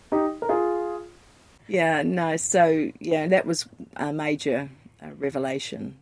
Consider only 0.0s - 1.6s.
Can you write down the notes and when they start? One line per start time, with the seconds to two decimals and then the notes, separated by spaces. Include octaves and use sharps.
0.12 D#4 G4
0.42 A#4
0.49 F4 G#4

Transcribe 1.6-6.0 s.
Yeah. No. So yeah, that was a major uh, revelation.